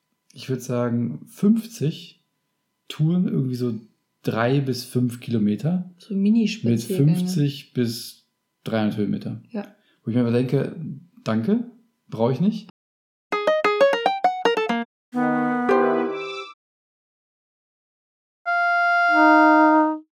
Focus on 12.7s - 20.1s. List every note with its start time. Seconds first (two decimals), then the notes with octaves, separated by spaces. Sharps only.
13.32 G#4
13.47 D#5
13.64 G#4
13.81 C#5
13.93 A#4
14.06 G5
14.24 F#5
14.45 A#4
14.57 A4
14.69 A#3
15.13 D#3 B3
15.69 D#3 E4 G4 B4 C5
16.07 D6 E6
18.47 F5
19.11 D#4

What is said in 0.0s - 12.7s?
ich würde sagen, 50 Touren irgendwie so drei bis fünf Kilometer So mit Minispaziergänge. 50 bis 300 Höhenmeter. Ja, Wo ich mir aber denke, danke, brauche ich nicht.